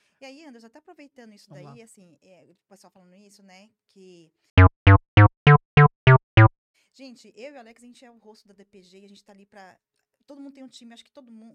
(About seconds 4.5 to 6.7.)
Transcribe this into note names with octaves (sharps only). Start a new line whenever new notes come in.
F#2
G2
G#2
D3
D3
C3
A2